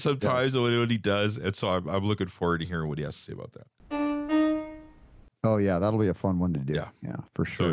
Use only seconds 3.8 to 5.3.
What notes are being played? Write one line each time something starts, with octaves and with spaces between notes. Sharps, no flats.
D4
D#4